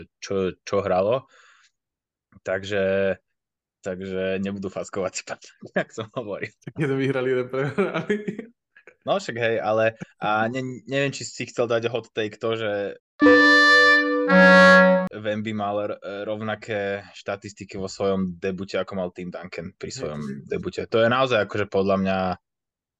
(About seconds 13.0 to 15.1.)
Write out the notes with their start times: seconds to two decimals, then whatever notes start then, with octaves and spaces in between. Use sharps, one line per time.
13.22 D4 B4 D5
14.29 F#3 C#4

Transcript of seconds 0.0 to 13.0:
čo, čo hralo, takže takže nebudú faskovať jak som hovoril. Tak jeden vyhrali, jeden prehrali. No však hej, ale a ne, neviem, či si chcel dať hot take to, že